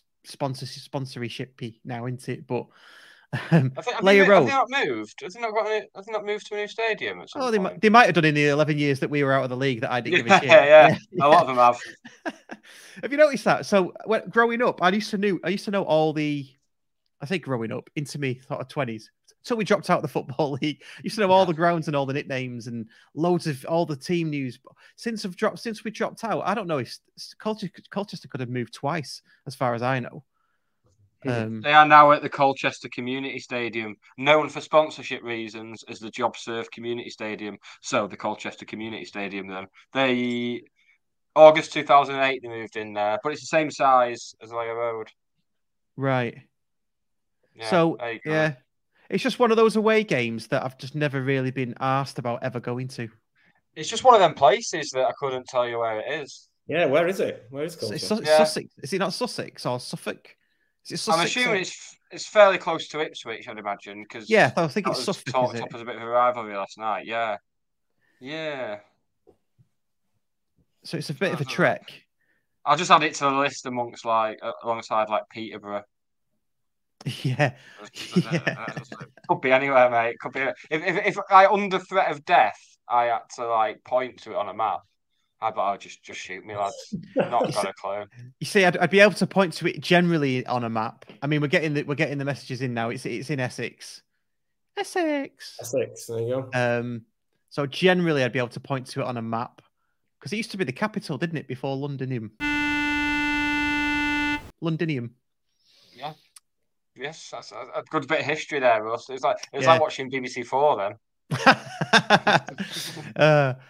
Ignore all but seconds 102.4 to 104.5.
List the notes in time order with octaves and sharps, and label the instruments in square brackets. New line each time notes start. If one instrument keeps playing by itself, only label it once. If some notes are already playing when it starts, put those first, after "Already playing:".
Already playing: [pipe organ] D4